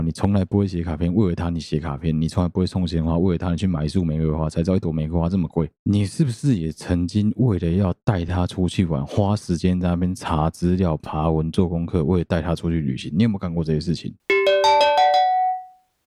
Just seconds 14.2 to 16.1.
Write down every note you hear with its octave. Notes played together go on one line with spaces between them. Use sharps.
G4
D5
A5
D5
F#5
F#5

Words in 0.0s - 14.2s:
你从来不会写卡片。为了他，你写卡片；你从来不会送鲜花，为了他，你去买一束玫瑰花，才知道一朵玫瑰花这么贵。你是不是也曾经为了要带他出去玩，花时间在那边查资料、爬文、做功课，为了带他出去旅行？你有没有干过这些事情？